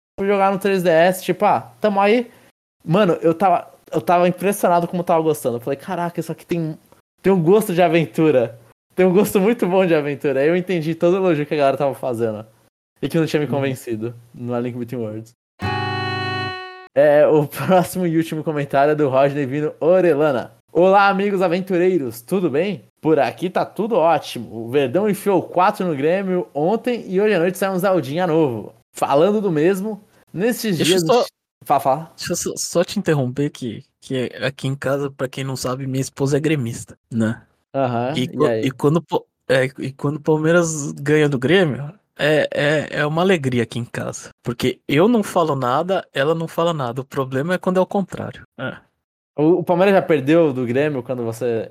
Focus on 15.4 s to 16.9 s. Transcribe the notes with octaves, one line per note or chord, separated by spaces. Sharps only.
G#2 C3 F#4 G#5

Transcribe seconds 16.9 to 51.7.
É, o próximo e último comentário é do Roger Vino Orelana. Olá, amigos aventureiros, tudo bem? Por aqui tá tudo ótimo. O Verdão enfiou 4 no Grêmio ontem e hoje à noite sai um Zaldinha novo. Falando do mesmo, nesses Deixa dias. Só... Fala, fala. Deixa eu só, só te interromper que que aqui em casa, para quem não sabe, minha esposa é gremista, né? Uhum, e, e, e, quando, é, e quando o Palmeiras ganha do Grêmio, é, é, é uma alegria aqui em casa. Porque eu não falo nada, ela não fala nada. O problema é quando é o contrário. É. O, o, Palmeiras já perdeu do Grêmio quando você.